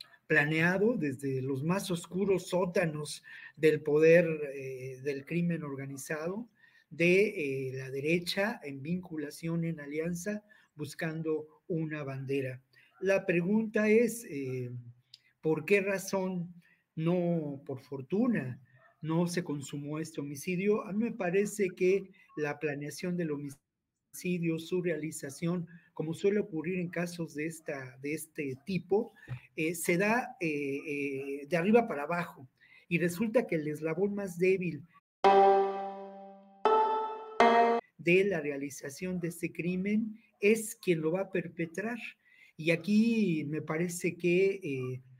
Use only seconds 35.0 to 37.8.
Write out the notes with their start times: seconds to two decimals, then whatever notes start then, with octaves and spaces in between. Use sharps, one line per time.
35.24 G3
36.65 A4
37.40 A#3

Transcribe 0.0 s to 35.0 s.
planeado desde los más oscuros sótanos del poder eh, del crimen organizado, de eh, la derecha en vinculación, en alianza, buscando una bandera. La pregunta es, ¿Por qué razón no, por fortuna, no se consumó este homicidio? A mí me parece que la planeación del homicidio, su realización, como suele ocurrir en casos de, esta, de este tipo, eh, se da eh, eh, de arriba para abajo. Y resulta que el eslabón más débil